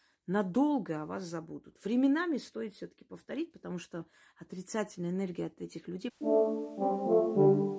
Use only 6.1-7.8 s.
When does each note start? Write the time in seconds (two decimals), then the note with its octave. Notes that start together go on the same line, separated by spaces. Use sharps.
6.21 A3 D4
6.78 G3 C4
7.07 F3 A3
7.35 D3 G3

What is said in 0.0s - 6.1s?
надолго о вас забудут. Временами стоит все-таки повторить, потому что отрицательная энергия от этих людей.